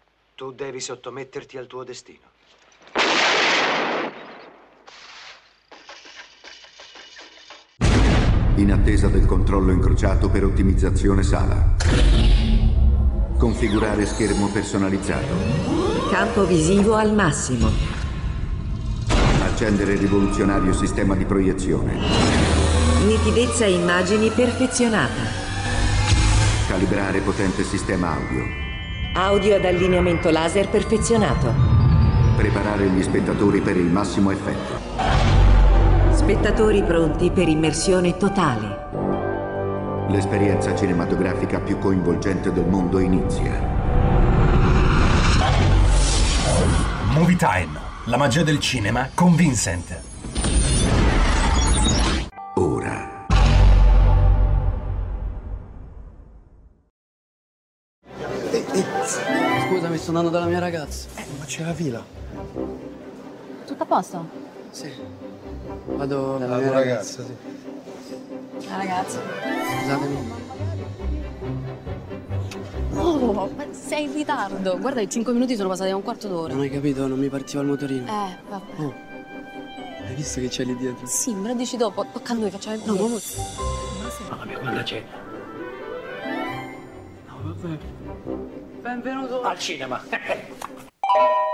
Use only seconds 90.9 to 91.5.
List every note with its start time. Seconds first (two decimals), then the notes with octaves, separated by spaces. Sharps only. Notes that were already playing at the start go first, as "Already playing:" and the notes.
91.03 G5
91.09 B5
91.15 D#5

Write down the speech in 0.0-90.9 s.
tu devi sottometterti al tuo destino. In attesa del controllo incrociato per ottimizzazione sala. Configurare schermo personalizzato. Campo visivo al massimo. Accendere rivoluzionario sistema di proiezione. Nitidezza immagini perfezionata. Calibrare potente sistema audio. Audio ad allineamento laser perfezionato. Preparare gli spettatori per il massimo effetto. Spettatori pronti per immersione totale. L'esperienza cinematografica più coinvolgente del mondo inizia. Movie Time, la magia del cinema con Vincent. Ora. Scusami, sto andando dalla mia ragazza. Ma c'è la fila. Tutto a posto? Sì. Vado dalla La mia ragazza. ragazza, sì. La ragazza. Scusatemi. Oh, ma sei in ritardo. Guarda, i 5 minuti sono passati a un quarto d'ora. Non hai capito, non mi partiva il motorino. Eh, vabbè. Oh. Hai visto che c'è lì dietro? Sì, me lo dici dopo. Tocca a noi, facciamo il No, video. ma... Mamma mia, guarda c'è. No, vabbè. Benvenuto al cinema.